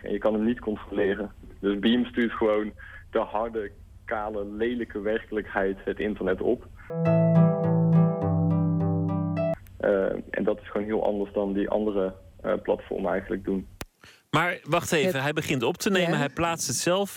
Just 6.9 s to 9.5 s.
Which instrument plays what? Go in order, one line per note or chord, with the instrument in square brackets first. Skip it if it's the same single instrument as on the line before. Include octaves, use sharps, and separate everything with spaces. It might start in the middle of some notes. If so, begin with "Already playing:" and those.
Already playing: [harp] E3
A2 E5
E3 G3
A2
E3 G3
G2
G3
G2
G3
E5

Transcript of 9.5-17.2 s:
Eh, en dat is gewoon heel anders dan die andere eh, platformen eigenlijk doen. Maar wacht even, hij begint op te nemen, Ja. hij plaatst het zelf.